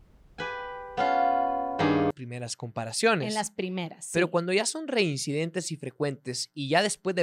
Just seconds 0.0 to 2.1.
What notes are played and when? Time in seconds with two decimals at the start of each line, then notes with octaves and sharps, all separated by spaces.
0.38 G4 B4 G#5
0.97 B3 C#4 F4
1.79 G2 D#3 A#3 D#4 G#4